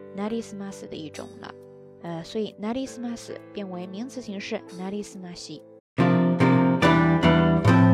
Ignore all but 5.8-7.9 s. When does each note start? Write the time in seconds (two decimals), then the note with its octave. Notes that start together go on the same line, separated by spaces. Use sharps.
5.98 C3 F3 A#3 D4
6.40 C3 F3 A#3 D4
6.82 E2 E3 G3 D4 D5
7.23 E2 E3 G3 D4
7.65 A2 F3 C4